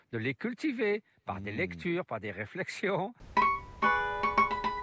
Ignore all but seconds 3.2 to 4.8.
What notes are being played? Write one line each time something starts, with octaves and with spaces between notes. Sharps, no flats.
B5
C#6
G#4 B4 D5 C#6
C#6
C#6
B5
B5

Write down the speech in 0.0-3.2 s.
de les cultiver par des lectures, par des réflexions.